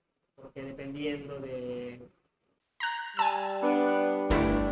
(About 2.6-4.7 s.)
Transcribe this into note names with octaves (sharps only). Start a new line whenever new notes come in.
A#5 F#6
G3 G#5 A5 E6
B3 D4
G1 G2 A3 D4 E4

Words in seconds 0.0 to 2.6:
Porque dependiendo de.